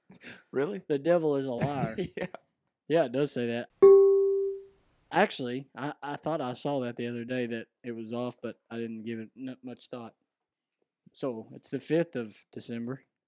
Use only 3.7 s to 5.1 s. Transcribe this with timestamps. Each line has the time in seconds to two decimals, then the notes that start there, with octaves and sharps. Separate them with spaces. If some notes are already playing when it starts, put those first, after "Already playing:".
3.83 G4